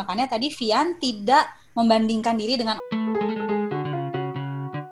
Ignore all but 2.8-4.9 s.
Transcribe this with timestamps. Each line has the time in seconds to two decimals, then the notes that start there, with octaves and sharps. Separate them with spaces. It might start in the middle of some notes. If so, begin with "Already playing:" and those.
Already playing: B4
2.92 A3
3.07 A4
3.15 G#4
3.21 G#3 A4
3.29 A3
3.36 G#3 A4
3.49 G#3 G#4
3.71 D3 F#4
3.85 D3
3.92 C#3 F4
4.14 C#3 F#4
4.36 C#3
4.74 D3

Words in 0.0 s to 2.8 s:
Makanya tadi Vian tidak membandingkan diri dengan